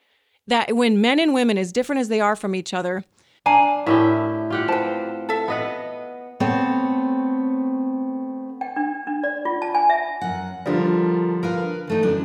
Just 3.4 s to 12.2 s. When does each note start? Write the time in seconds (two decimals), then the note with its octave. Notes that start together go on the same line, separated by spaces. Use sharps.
3.46 D4 F5 G#5 A#5
3.86 A2 E4 G4 A#4 E5
4.50 F4 G4 F#5
4.68 C4 B4 A5
5.29 A4 E5
5.48 B3 D#5 F#5
6.40 A3 B3 C4 C#5
8.61 G5
8.76 D4
9.07 D4
9.23 D5
9.45 F4
9.62 A5
9.75 G#5
9.90 E5
10.21 F#2 F#5
10.66 D3 F3 G3 F4 A#4
11.43 A#4 B4 F5
11.87 E3 A3 D#4
12.03 F#2 D3 D4